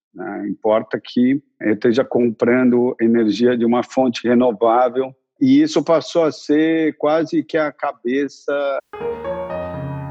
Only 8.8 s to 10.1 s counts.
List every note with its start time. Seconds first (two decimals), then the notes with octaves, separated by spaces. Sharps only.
8.93 G#4
9.00 D#2 A#4
9.24 F3 C#5
9.49 F2 D#5
9.74 C#3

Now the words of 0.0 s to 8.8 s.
né? importa que eu esteja comprando energia de uma fonte renovável e isso passou a ser quase que a cabeça